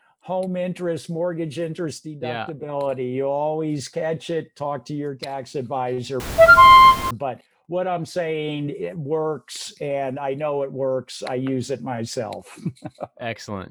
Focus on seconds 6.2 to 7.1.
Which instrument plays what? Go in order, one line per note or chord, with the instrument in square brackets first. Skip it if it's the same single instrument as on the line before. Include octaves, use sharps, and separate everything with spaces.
[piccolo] E5
F6
C6